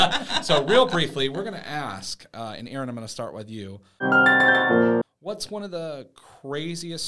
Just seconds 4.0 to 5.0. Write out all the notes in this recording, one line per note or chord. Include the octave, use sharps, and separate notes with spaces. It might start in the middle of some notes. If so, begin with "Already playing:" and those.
Already playing: C3 D#3 G3 G6
F6
A6
A6
G6
A6
A#2 F3 A#3